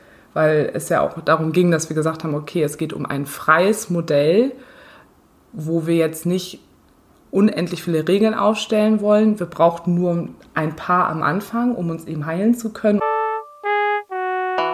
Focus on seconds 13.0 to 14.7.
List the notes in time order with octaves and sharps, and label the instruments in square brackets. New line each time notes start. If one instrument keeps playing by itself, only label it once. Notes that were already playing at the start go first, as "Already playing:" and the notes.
Already playing: [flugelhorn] A4 [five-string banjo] D5
[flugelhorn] G#4
F#4
[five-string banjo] E3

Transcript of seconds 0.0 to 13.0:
weil es ja auch darum ging, dass wir gesagt haben, okay, es geht um ein freies Modell, wo wir jetzt nicht unendlich viele Regeln aufstellen wollen. Wir brauchten nur ein paar am Anfang, um uns eben heilen zu können.